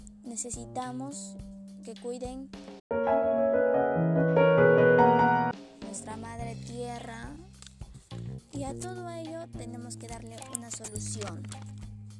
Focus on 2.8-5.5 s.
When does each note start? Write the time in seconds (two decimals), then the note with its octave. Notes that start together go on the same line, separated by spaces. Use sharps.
2.91 A#3 A#4 C#5
3.07 C#4 E5 G#5
3.22 C#5 E5
3.33 A#3
3.38 C#5 E5
3.53 C#4 B4 D#5
3.74 C#3 D#5 F#5
3.95 E3
4.16 C#4 B4 D#5
4.36 C#4 A#4 C#5
4.57 B2 G#4 B4
4.77 B2 B4 D#5
4.98 A#3 F#5 A#5
5.19 A#3 F#5 A#5